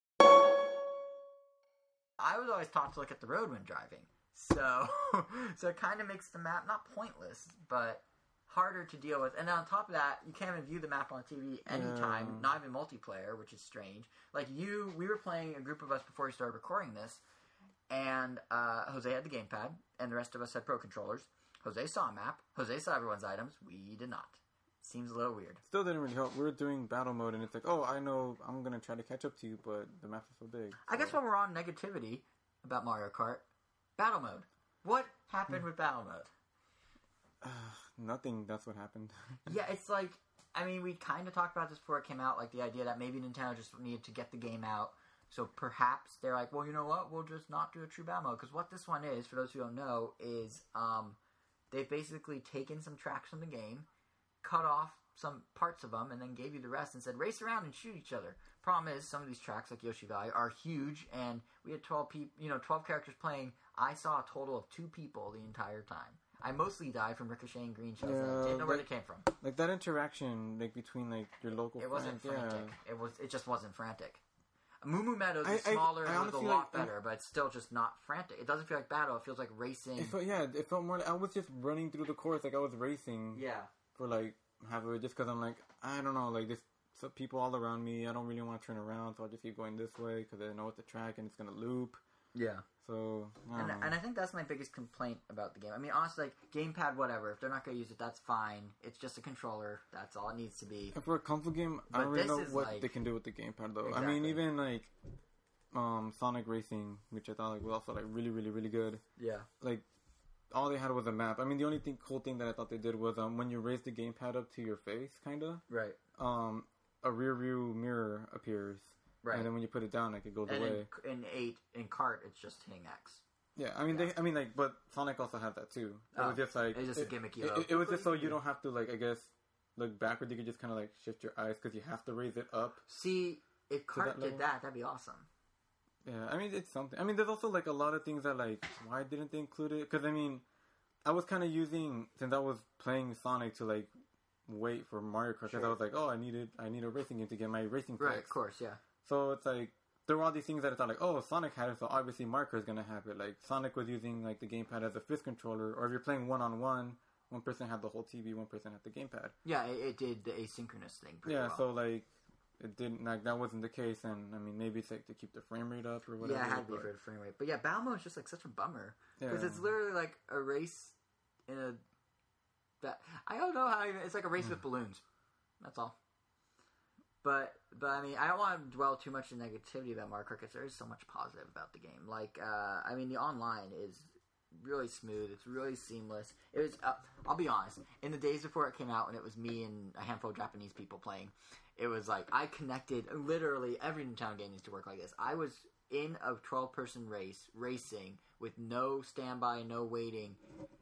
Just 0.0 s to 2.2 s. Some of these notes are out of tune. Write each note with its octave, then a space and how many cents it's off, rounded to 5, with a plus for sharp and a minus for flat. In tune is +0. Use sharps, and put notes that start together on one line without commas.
C#5 +15